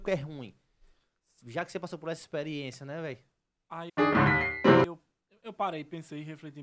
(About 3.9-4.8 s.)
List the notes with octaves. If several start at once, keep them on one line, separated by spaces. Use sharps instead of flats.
D#3 D4 G#4
C#2 A2 D3
D#2 B6
C7
G2 C3 E3 F#3 G3 C4